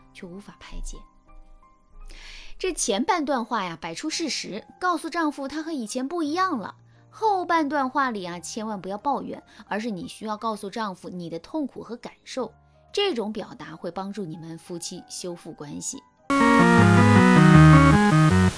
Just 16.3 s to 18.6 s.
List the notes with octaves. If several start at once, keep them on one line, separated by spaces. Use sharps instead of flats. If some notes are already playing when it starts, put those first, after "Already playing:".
Already playing: C#4
A#3
F3
G#2
B3
F#3
D#3
D#2
C#4
G#3
D#3
F#2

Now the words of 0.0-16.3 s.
却无法排解。这前半段话呀，摆出事实，告诉丈夫他和以前不一样了。后半段话里啊，千万不要抱怨，而是你需要告诉丈夫你的痛苦和感受，这种表达会帮助你们夫妻修复关系。